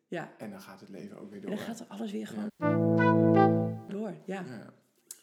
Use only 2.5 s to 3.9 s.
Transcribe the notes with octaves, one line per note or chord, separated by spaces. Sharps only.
A2 E3 D4
B4
G4